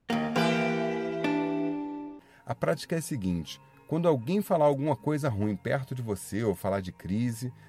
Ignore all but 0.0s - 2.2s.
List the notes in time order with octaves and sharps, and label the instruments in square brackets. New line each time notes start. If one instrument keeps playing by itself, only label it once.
[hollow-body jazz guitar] D#2 A#3
[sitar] E3 G4 B4 [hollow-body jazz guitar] A#3
[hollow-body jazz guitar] D4